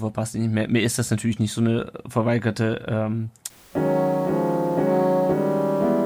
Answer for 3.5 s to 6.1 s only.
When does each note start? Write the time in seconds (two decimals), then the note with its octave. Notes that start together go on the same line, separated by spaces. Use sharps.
3.74 D#3 F#3 G#3 C#4 F#4
4.26 D#3 F3 G#3 C#4 F#4
4.77 D#3 F#3 G#3 C#4 F#4
5.29 D#3 G3 G#3 C#4 F#4
5.80 E3 G#3 B3 E4